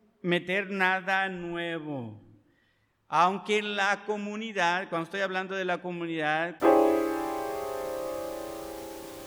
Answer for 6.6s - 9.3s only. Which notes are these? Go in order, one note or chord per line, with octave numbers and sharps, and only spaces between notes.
D4 E4 G4 G#4 C5 C#5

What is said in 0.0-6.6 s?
meter nada nuevo. Aunque la comunidad, cuando estoy hablando de la comunidad,